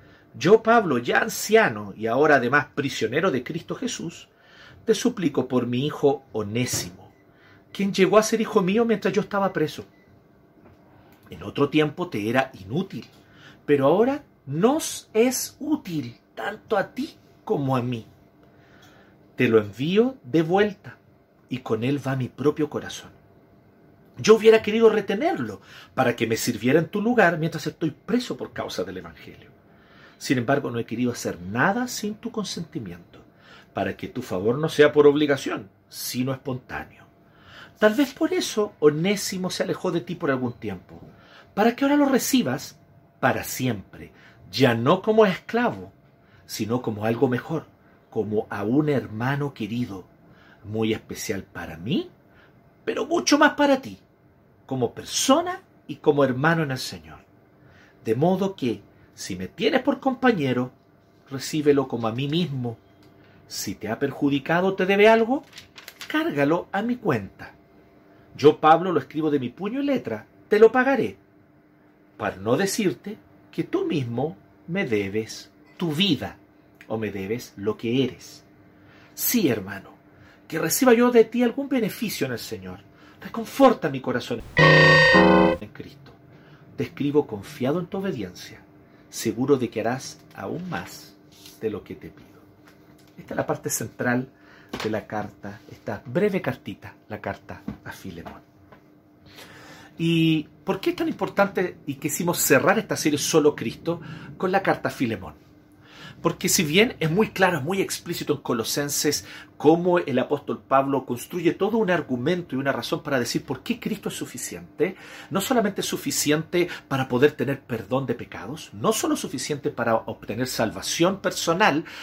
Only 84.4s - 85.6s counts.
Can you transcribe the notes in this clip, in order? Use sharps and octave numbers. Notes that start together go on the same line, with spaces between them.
F#2 D#3 B4 C5 A#5 C#6
E2 F#3 C6 F#6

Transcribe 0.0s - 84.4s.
Yo, Pablo, ya anciano y ahora además prisionero de Cristo Jesús, te suplico por mi hijo Onésimo, quien llegó a ser hijo mío mientras yo estaba preso. En otro tiempo te era inútil, pero ahora nos es útil tanto a ti como a mí. Te lo envío de vuelta y con él va mi propio corazón. Yo hubiera querido retenerlo para que me sirviera en tu lugar mientras estoy preso por causa del Evangelio. Sin embargo, no he querido hacer nada sin tu consentimiento, para que tu favor no sea por obligación, sino espontáneo. Tal vez por eso Onésimo se alejó de ti por algún tiempo, para que ahora lo recibas para siempre, ya no como esclavo, sino como algo mejor, como a un hermano querido muy especial para mí, pero mucho más para ti, como persona y como hermano en el Señor. De modo que, si me tienes por compañero, recíbelo como a mí mismo. Si te ha perjudicado o te debe algo, cárgalo a mi cuenta. Yo, Pablo, lo escribo de mi puño y letra, te lo pagaré, para no decirte que tú mismo me debes tu vida o me debes lo que eres. Sí, hermano, que reciba yo de ti algún beneficio en el Señor. Reconforta mi corazón